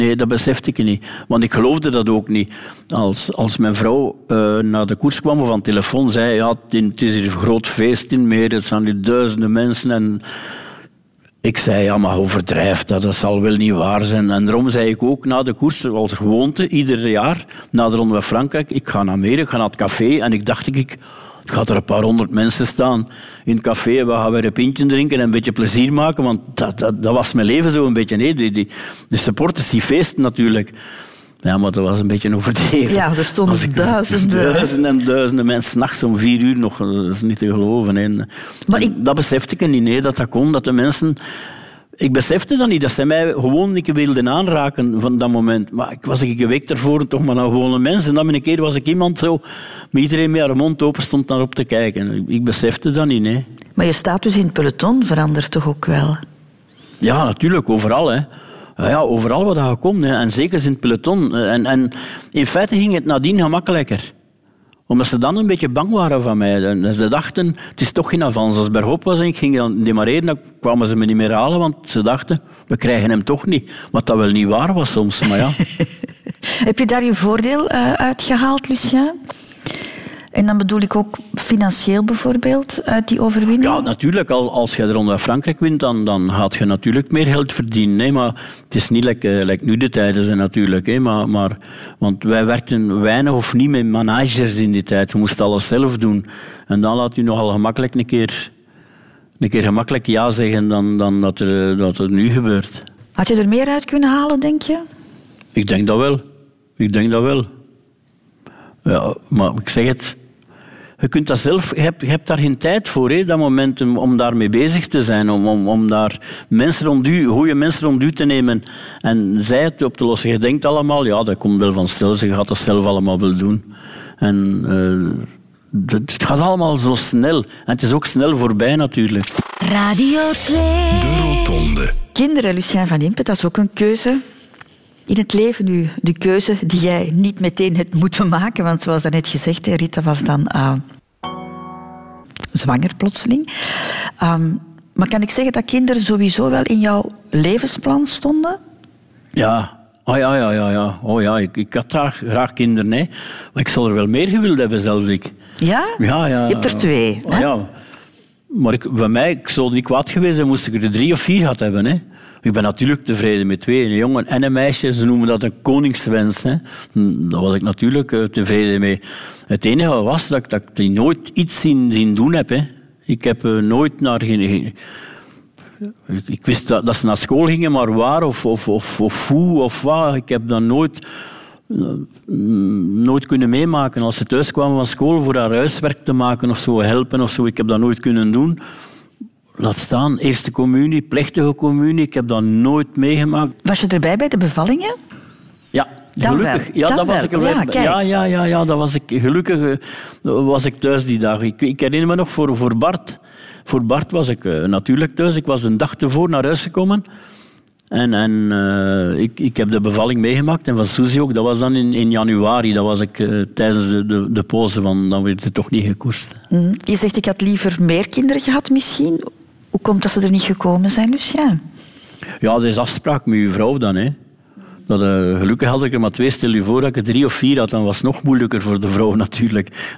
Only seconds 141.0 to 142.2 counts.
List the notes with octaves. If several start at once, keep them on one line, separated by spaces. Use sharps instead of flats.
E2 F#3 B3 C#6 G7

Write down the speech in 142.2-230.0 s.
zwanger plotseling. Um, maar kan ik zeggen dat kinderen sowieso wel in jouw levensplan stonden? Ja, Oh ja, ja, ja. ja. Oh ja, ik, ik had graag, graag kinderen. Hè. Maar ik zou er wel meer gewild hebben, zelfs ik. Ja? Ja, ja. Je hebt er twee. Oh, ja. Maar ik, bij mij, ik zou niet kwaad geweest zijn, moest ik er drie of vier gehad hebben. Hè. Ik ben natuurlijk tevreden met twee, een jongen en een meisje. Ze noemen dat een koningswens. Hè. Daar was ik natuurlijk eh, tevreden mee. Het enige was dat, ik nooit iets zien, zien doen heb. Hè. Ik heb uh, nooit naar... Geen, ik wist dat, dat, ze naar school gingen, maar waar of, of, of, of hoe of wat. Ik heb dat nooit, eh, nooit kunnen meemaken. Als ze thuis kwamen van school voor haar huiswerk te maken of zo, helpen of zo, ik heb dat nooit kunnen doen. Laat staan, eerste communie, plechtige communie. Ik heb dat nooit meegemaakt. Was je erbij bij de bevallingen? Ja, gelukkig. Ja, dat was ik. Ja, ja, ja, ja, ja, dat was ik. Gelukkig eh, was ik thuis die dag. Ik, ik herinner me nog voor, voor Bart. Voor Bart was ik uh, natuurlijk thuis. Ik was een dag tevoren naar huis gekomen. En, en uh, ik, ik heb de bevalling meegemaakt. En van Suzy ook. Dat was dan in, in januari. Dat was ik uh, tijdens de, de, de pauze van... Dan werd het toch niet gekoerst. Mm. Je zegt, ik had liever meer kinderen gehad misschien. Hoe komt dat ze er niet gekomen zijn, Lucien? Ja, dat is afspraak met uw vrouw dan. Hè. Dat, uh, gelukkig had ik er maar twee. Stel je voor dat ik er drie of vier had, dan was het nog moeilijker voor de vrouw natuurlijk.